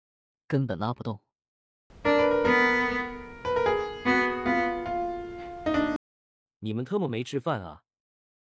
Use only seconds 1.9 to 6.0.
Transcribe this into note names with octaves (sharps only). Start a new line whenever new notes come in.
D4 A#4
B4
A#4
B3 A#4
B4
A#4
G#4
B3 F#4
B3 F4
F4
D#4
D4